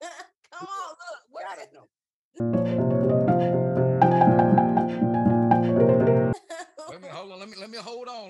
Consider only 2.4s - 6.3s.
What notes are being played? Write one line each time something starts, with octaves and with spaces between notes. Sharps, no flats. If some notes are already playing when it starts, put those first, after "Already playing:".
Already playing: A#2
F3 C#5
C5
C3
C#5
C3
D#5
F3 F5
C3
C3
F3 G5
G#5
G5
A#2
G5
A#2
G5
F3 G5
A#2
G#5
A#2 G#5
F3 G5
C#5
C3 A#4
C5
C3
A#4